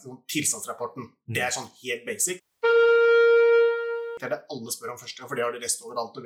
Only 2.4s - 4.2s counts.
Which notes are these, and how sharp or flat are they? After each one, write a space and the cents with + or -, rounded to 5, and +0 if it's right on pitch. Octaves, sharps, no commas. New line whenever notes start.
A#4 +0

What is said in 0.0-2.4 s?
Sånn tilstandsrapporten. Mm. Det er sånn helt basic.